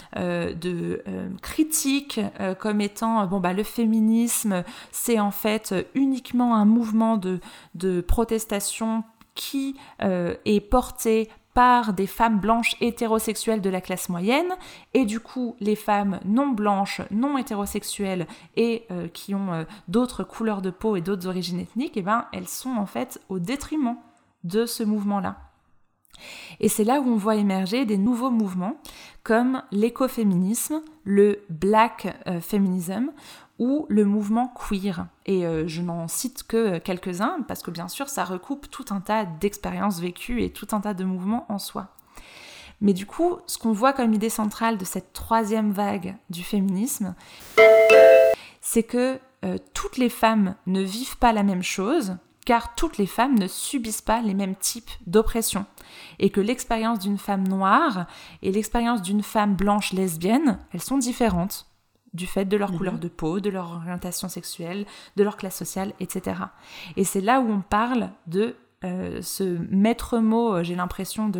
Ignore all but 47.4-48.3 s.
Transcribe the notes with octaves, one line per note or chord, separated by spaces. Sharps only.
A4 E5 C7
A4 C5 E5 E7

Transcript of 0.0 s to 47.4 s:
euh, de euh, critiques comme étant bon bah le féminisme c'est en fait uniquement un mouvement de, de protestation qui est porté par des femmes blanches hétérosexuelles de la classe moyenne, et du coup les femmes non blanches, non hétérosexuelles et qui ont d'autres couleurs de peau et d'autres origines ethniques, et eh ben elles sont en fait au détriment de ce mouvement-là. Et c'est là où on voit émerger des nouveaux mouvements comme l'écoféminisme, le black euh, feminism ou le mouvement queer. Et euh, je n'en cite que quelques-uns parce que bien sûr ça recoupe tout un tas d'expériences vécues et tout un tas de mouvements en soi. Mais du coup, ce qu'on voit comme idée centrale de cette troisième vague du féminisme,